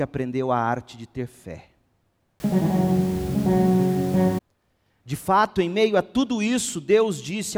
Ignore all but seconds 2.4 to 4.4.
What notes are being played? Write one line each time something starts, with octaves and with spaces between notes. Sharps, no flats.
C#3 G#3
F#3
F#2 E3
F#3
C#3
F#2
C#2
C#3
G#3
B1 F#3
B2
C#3
F#2
G#1 F#3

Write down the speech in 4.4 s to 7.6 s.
De fato, em meio a tudo isso, Deus disse